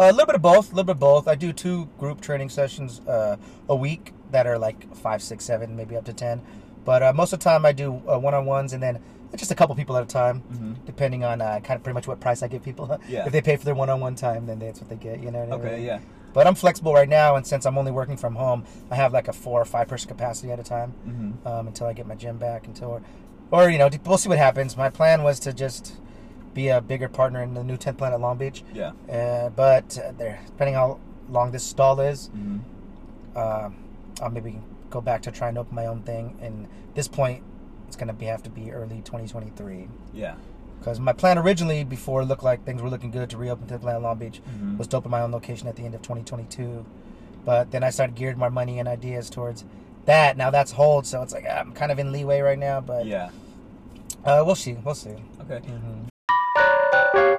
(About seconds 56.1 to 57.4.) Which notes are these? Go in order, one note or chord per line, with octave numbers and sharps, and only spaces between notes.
B5 D6 A#6
C#5 D5 A#5 F#6 A#6
C5 G5 F#6
G4 C#5 F5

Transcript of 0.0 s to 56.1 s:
A little bit of both. A little bit of both. I do two group training sessions uh, a week that are like five, six, seven, maybe up to ten. But uh, most of the time, I do uh, one-on-ones, and then just a couple people at a time, Mhm. depending on uh, kind of pretty much what price I give people. Yeah. If they pay for their one-on-one time, then that's what they get. You know. What I Okay, mean? yeah. But I'm flexible right now, and since I'm only working from home, I have like a four or five person capacity at a time hmm um, until I get my gym back. Until, or or you know, we'll see what happens. My plan was to just be a bigger partner in the new 10th Planet Long Beach. Yeah. Uh, but uh, there, depending how long this stall is, hmm uh, I'll maybe go back to trying to open my own thing. And this point, it's gonna be have to be early 2023 Yeah. because my plan originally, before it looked like things were looking good to reopen to Planet Long Beach, Mhm. was to open my own location at the end of 2022. But then I started geared my money and ideas towards that. Now that's hold, so it's like I'm kind of in leeway right now. But Yeah. uh, we'll see. We'll see. Okay. Mhm.